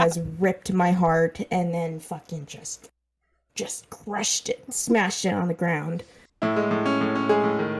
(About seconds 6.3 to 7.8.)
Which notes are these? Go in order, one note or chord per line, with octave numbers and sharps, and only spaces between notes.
A2 E4
G#3
A2
C#4
A2
C#4
G#3 G#4
A2
D#3